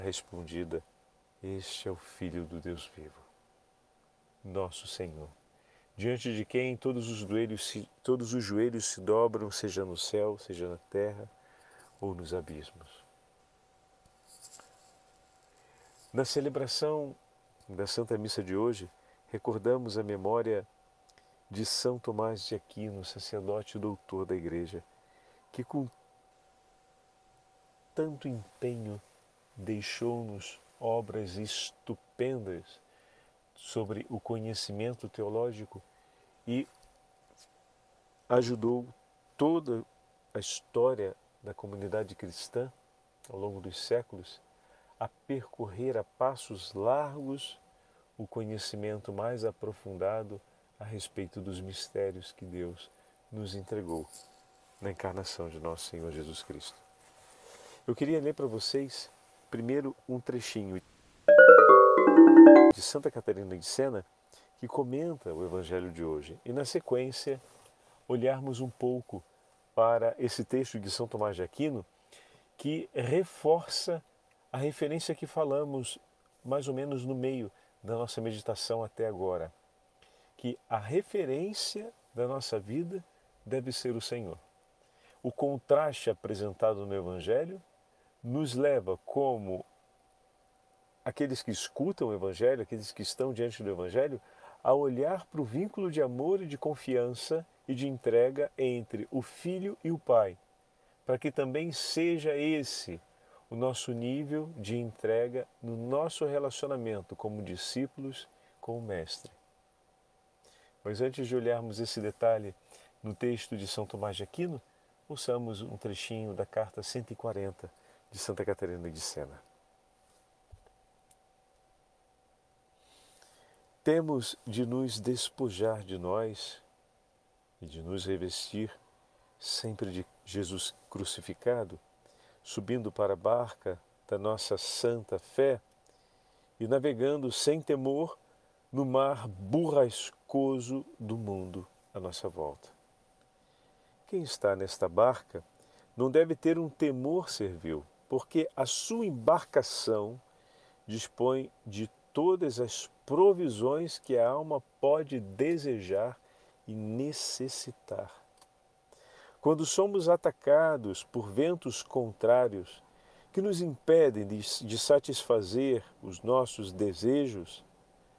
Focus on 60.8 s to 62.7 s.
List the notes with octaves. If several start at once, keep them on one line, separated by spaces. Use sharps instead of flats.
D5
C5
B4
A4
G4
F#4
D4
E4
D4
E4
D4 D5
F#4 F#5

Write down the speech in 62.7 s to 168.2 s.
de Santa Catarina de Sena que comenta o Evangelho de hoje e, na sequência, olharmos um pouco para esse texto de São Tomás de Aquino que reforça a referência que falamos mais ou menos no meio da nossa meditação até agora que a referência da nossa vida deve ser o Senhor. O contraste apresentado no Evangelho nos leva, como aqueles que escutam o Evangelho, aqueles que estão diante do Evangelho, a olhar para o vínculo de amor e de confiança e de entrega entre o Filho e o Pai, para que também seja esse o nosso nível de entrega no nosso relacionamento como discípulos com o Mestre. Mas antes de olharmos esse detalhe no texto de São Tomás de Aquino, ouçamos um trechinho da carta 140 de Santa Catarina de Sena. Temos de nos despojar de nós e de nos revestir sempre de Jesus crucificado, subindo para a barca da nossa santa fé e navegando sem temor no mar burrascoso do mundo à nossa volta. quem está nesta barca não deve ter um temor servil, porque a sua embarcação dispõe de todas as provisões que a alma pode desejar e necessitar. Quando somos atacados por ventos contrários que nos impedem de, de satisfazer os nossos desejos,